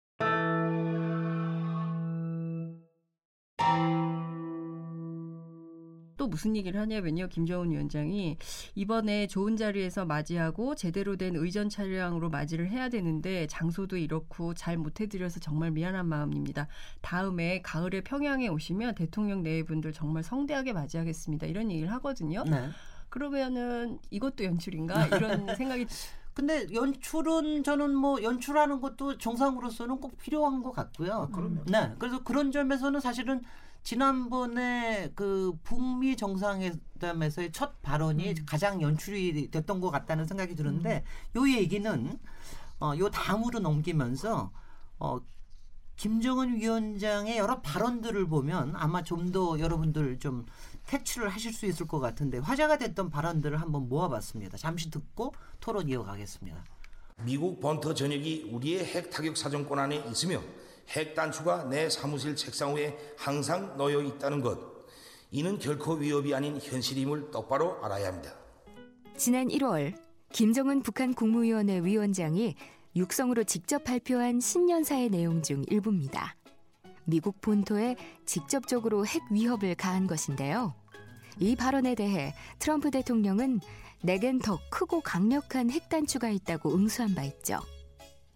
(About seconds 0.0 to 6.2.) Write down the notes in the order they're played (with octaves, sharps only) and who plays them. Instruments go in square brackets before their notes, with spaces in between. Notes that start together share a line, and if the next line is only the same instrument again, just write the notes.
[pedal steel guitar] E3 E6 [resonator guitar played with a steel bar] A3
[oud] E3 C4 [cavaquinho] A#5